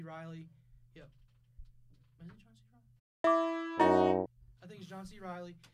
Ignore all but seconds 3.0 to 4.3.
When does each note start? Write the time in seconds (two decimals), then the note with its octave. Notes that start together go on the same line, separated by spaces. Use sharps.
3.24 E4 E5 D6
3.80 F#2 D#4 E4 F#4